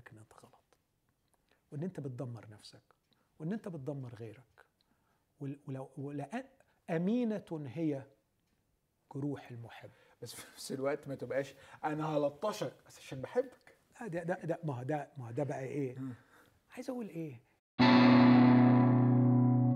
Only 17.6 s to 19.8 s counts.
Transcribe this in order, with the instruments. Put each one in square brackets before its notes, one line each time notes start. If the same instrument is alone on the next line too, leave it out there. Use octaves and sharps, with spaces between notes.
[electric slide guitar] B2 B3 C#4 E4 F#4 A5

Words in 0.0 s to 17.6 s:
لك إن أنت غلط. وإن أنت بتدمر نفسك. وإن أنت بتدمر غيرك. ول- ولو ولا أمينة هي جروح المحب. بس في نفس الوقت ما تبقاش أنا هلطشك بس عشان بحبك. آه ده ده ده ما ده ما ده بقى إيه؟ عايز أقول إيه؟